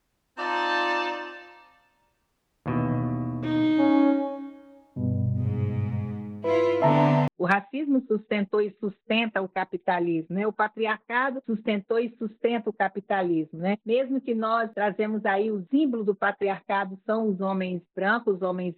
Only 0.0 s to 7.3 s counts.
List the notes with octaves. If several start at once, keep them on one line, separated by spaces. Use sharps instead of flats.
C4 D#4 F4 D5 A5
D#2 B2 E3
D#4
C#4
G2 B2
G#2
E4 F4 B4
D3 B3 C4 E5 A5 A#5